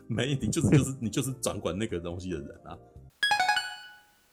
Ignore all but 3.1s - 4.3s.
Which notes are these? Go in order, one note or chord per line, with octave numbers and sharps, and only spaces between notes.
G#6
G#5
F#5
G#5
F#6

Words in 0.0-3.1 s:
没，你就是就是 你就是掌管那个东西的人啊。